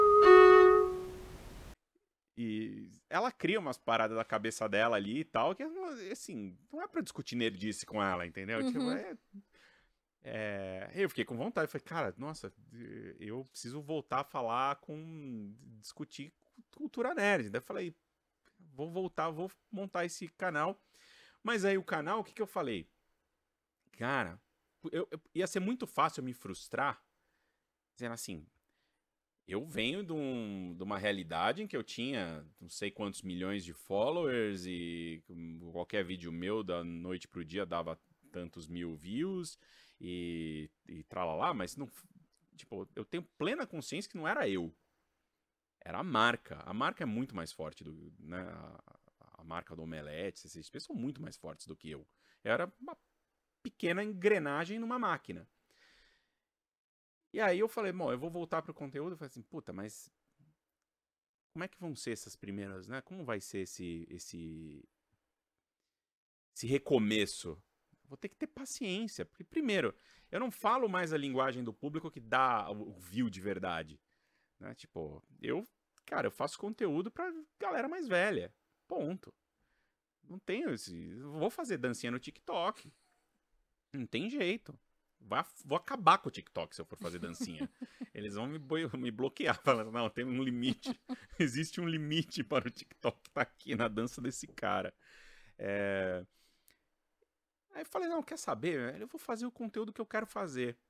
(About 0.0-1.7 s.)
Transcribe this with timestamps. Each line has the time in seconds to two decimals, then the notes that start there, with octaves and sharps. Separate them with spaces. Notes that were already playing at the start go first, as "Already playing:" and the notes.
Already playing: G#4
0.22 F#4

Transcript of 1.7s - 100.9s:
E ela cria umas paradas da cabeça dela ali e tal, que assim, não é pra discutir nerdice com ela, entendeu? Tipo, uhum. Tipo, é, é, eu fiquei com vontade, falei, cara, nossa, eu preciso voltar a falar com. discutir cultura nerd. Daí eu falei, vou voltar, vou montar esse canal. Mas aí o canal, o que, que eu falei? Cara, eu, eu, ia ser muito fácil me frustrar, dizendo assim, eu venho de, um, de, uma realidade em que eu tinha não sei quantos milhões de followers e qualquer vídeo meu da noite pro dia dava tantos mil views e, e tralalá, mas não. Tipo, eu tenho plena consciência que não era eu. Era a marca. A marca é muito mais forte do. Né, a, a marca do Omelete, esses são muito mais fortes do que eu. Eu era uma pequena engrenagem numa máquina. E aí eu falei, bom, eu vou voltar pro conteúdo. Eu falei assim, puta, mas como é que vão ser essas primeiras, né? Como vai ser esse esse esse recomeço? Vou ter que ter paciência, porque primeiro, eu não falo mais a linguagem do público que dá o view de verdade, né? Tipo, eu, cara, eu faço conteúdo pra galera mais velha. Ponto. Não tenho esse, vou fazer dancinha no TikTok. Não tem jeito. Vou acabar com o TikTok se eu for fazer dancinha. Eles vão me, me bloquear, falando, não, tem um limite. Existe um limite para o TikTok tá aqui na dança desse cara. É... Aí eu falei, não, quer saber? Eu vou fazer o conteúdo que eu quero fazer.